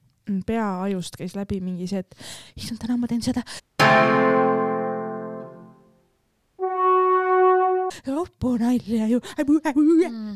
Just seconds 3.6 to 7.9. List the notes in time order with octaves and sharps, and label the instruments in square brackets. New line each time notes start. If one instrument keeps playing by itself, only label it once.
[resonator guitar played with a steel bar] C3 F3 G#3 A3 C4
[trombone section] F#4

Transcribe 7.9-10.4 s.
ropu nalja ju mm..